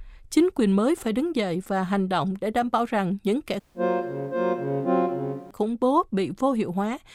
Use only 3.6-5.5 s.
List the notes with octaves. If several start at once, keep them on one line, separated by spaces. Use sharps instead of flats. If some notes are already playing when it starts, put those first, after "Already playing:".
F#3 A#3 F4 C5
C#3
F#3 A#3 F4 C5
C#3
F#3 C4 F4
C#3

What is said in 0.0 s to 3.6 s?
chính quyền mới phải đứng dậy và hành động để đảm bảo rằng những kẻ